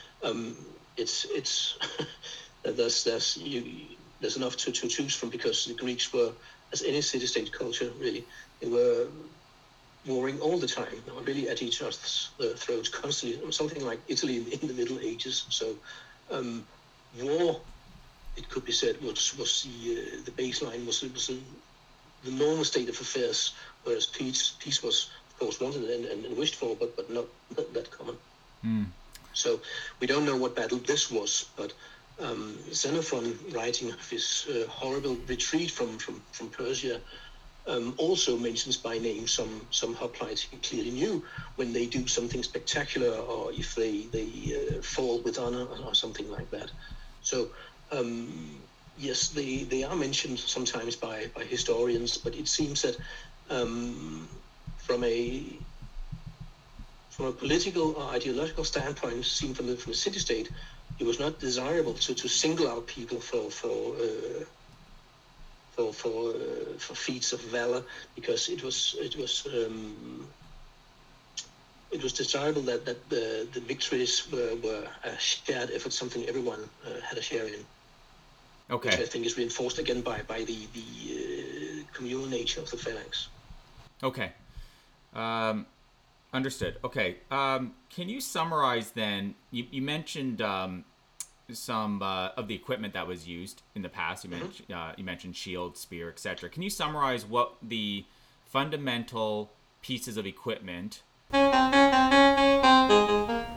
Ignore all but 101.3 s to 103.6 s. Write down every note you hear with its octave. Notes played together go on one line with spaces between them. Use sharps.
C#4
C4
C#4
C4
C#4
C#4
C4
G#3
G#3
A#3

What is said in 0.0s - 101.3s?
um, it's it's there's there's you, there's enough to, to choose from because the Greeks were, as any city-state culture, really they were warring all the time, They were really at each other's uh, throats constantly. Something like Italy in, the Middle Ages. So um, war, it could be said, was was the uh, the baseline was was the normal state of affairs, whereas peace peace was of course wanted and, and, and wished for, but but not, not that common. Mm. So we don't know what battle this was, but um, Xenophon, writing of his uh, horrible retreat from from from Persia, um, also mentions by name some some hoplites he clearly knew when they do something spectacular or if they they uh, fall with honor or something like that. So um, yes, they, they are mentioned sometimes by, by historians, but it seems that um, from a from a political or ideological standpoint, seen from the, from the city-state, it was not desirable to, to single out people for for uh, for for, uh, for feats of valor because it was it was um, it was desirable that that the, the victories were, were a shared effort, something everyone uh, had a share in. Okay. Which I think is reinforced again by by the the uh, communal nature of the phalanx. Okay. Um, understood. Okay. Um, can you summarize then? You, you mentioned um, some uh, of the equipment that was used in the past. You, mm-hmm. mentioned, uh, you mentioned shield, spear, etc. Can you summarize what the fundamental pieces of equipment